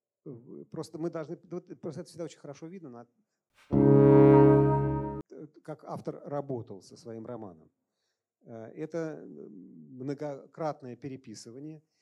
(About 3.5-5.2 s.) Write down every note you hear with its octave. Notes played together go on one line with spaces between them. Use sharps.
C#2 C#3 D#4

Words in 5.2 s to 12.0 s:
как автор работал со своим романом. А, это многократное переписывание,